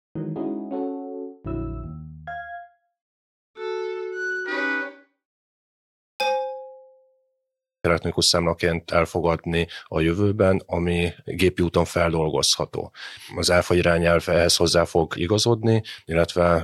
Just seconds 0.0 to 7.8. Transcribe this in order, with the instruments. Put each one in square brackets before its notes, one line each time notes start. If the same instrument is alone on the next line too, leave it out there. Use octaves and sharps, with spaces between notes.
[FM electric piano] D#3 E3 F#3 G#3 D#4
G#3 C#4 D#4 E4 F#4 G#4
C#4 F#4 A4
A#1 F2 D3 F#3 E4 E6
D#2
F5 G#6
[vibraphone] F#4 [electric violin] A4
[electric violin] F#6
[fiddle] C#4 G4 [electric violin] D#4 [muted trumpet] B4
[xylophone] C5 G#5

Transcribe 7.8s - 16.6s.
elektronikus számlaként elfogadni a jövőben, ami gépi úton feldolgozható. Az ÁFA irányelv ehhez hozzá fog igazodni, illetve